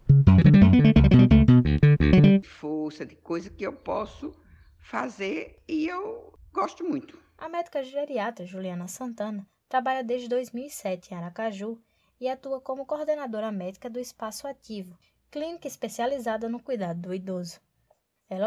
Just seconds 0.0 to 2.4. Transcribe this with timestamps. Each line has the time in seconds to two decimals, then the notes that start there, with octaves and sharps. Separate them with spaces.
0.09 C#3
0.27 F#2
0.38 E3
0.44 D3 F#3
0.54 G3
0.61 F#2 A3
0.73 B3
0.79 D3
0.84 A3
0.96 C#2 A3
1.04 G3
1.11 B2 F#3
1.19 G3
1.30 C#2 A3
1.48 B2
1.65 D2
1.83 D3
2.00 D2
2.13 D3 F#3
2.24 G3